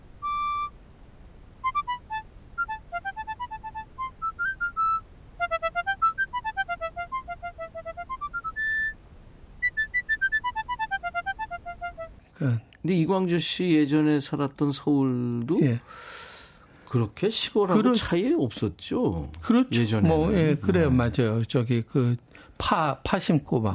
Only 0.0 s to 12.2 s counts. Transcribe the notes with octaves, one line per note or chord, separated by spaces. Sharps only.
D6
C6
D6
B5
A5
F6
A5
F5
G5
A5
A5
B5
A5
A5
A5
C6
E6
F6
G6
F6
E6
F5
E5
E5
F5
G5
E6
G6
B5
A5
G5
F5
E5
F5
C6
F5
F5
E5
E5
E5
F5
C6
D6
F6
E6
A6
B6
A6
B6
A6
G6
A6
B5
A5
B5
A5
G5
F5
F5
G5
A5
F5
F5
F5
E5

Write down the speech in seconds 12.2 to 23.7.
그러니까 근데 이광주 씨 예전에 살았던 서울도 예. 그렇게 시골하고 그러, 차이 없었죠. 그렇죠. 예전에 뭐, 예, 그래요, 네. 맞아요. 저기 그 파, 파 심고 막.